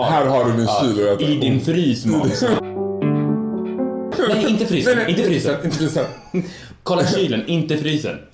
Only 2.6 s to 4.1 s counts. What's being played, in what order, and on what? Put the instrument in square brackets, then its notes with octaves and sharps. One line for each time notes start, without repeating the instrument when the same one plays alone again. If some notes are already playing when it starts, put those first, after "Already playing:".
Already playing: [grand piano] G2 F#4
G3
[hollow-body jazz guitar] D3 [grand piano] A3
[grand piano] A3
F#3
C4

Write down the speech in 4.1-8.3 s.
Nej, inte frysen. inte frysen. Inte frysen. Kolla kylen, inte frysen.